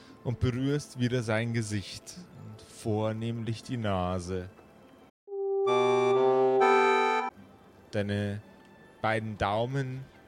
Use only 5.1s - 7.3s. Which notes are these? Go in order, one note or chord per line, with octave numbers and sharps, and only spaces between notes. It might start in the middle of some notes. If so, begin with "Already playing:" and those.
G4
B2 D6
C3
B3 A4 G5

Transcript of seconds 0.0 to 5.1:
und berührst wieder sein Gesicht, und vornehmlich die Nase.